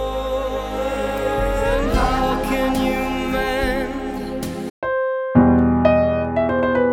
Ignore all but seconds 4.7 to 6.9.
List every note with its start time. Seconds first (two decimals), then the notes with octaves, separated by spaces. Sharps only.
4.83 C5
5.35 E2 B2 G3
5.85 D#5
6.36 E5
6.49 C5
6.63 C5
6.75 B4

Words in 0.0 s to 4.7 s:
How can you mend